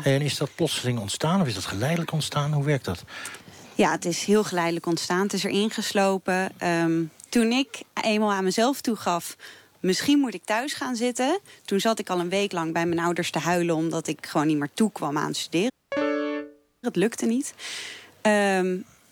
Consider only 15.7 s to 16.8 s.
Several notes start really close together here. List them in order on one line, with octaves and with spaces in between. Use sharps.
C#5 D4 A4